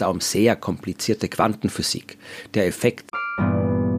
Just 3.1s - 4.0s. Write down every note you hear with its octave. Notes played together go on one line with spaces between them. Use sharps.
D6 F6 C7
G2 A#2 E3 B3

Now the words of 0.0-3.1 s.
da um sehr komplizierte Quantenphysik. Der Effekt